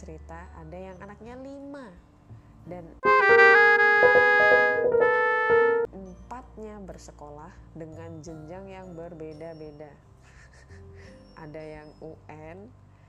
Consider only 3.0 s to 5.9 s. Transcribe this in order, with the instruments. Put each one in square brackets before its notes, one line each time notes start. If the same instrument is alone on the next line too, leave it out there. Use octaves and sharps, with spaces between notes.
[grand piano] G#4 [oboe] C5
[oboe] G4
[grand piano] A#4
[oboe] G4
G#4
G#4
[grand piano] B4
B4
D#5
B4
A#4
B4
A#4
[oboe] A4 [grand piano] B4
[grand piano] A#4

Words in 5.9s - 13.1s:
empatnya bersekolah dengan jenjang yang berbeda-beda. Ada yang UN